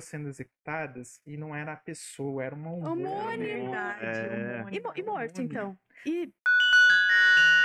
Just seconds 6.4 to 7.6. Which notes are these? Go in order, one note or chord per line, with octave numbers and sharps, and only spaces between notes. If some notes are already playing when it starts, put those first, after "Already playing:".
F#6
F#7
F#6
G#6
A#6
F7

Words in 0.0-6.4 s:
sendo executadas e não era a pessoa, era uma Homônimo. Verdade, É. E, e morto, então? E